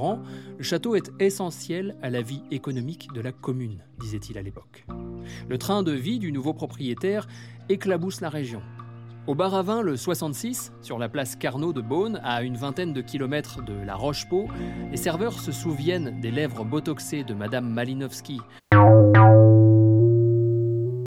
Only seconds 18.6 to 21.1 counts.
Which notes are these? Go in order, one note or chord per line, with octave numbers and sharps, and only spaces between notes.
G#2
A2
G#2
A2
A#2
B2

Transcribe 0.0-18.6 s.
an, le château est essentiel à la vie économique de la commune, disait-il à l'époque. Le train de vie du nouveau propriétaire éclabousse la région. Au bar vin, le 66, sur la place Carnot de Beaune, à une vingtaine de kilomètres de La Roche-Pau, les serveurs se souviennent des lèvres botoxées de Madame Malinowski,